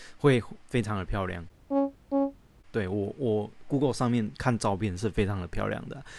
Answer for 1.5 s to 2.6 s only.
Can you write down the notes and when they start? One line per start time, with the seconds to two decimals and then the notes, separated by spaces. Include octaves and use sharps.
1.71 C#4
2.12 C#4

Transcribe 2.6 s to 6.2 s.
对我，我 Google 上面看照片是非常的漂亮的，